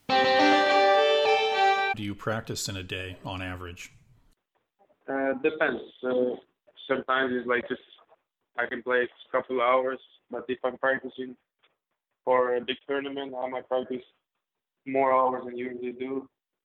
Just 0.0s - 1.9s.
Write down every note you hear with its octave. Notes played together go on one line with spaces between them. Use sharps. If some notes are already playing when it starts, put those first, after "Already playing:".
C4 G4
C4
D4 G4
D5
G4
A4
A4 G5
G4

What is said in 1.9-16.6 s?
do you practice in a day on average? Uh, depends. Uh, sometimes it's like just I can play a couple of hours, but if I'm practicing for a big tournament, I might practice more hours than usually do.